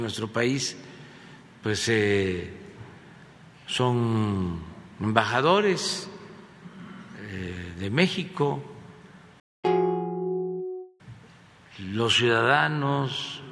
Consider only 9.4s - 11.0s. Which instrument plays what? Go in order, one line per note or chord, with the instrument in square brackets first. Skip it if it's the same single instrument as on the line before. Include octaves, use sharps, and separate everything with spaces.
[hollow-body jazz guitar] F3 G#4 [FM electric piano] F#4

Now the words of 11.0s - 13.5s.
los ciudadanos,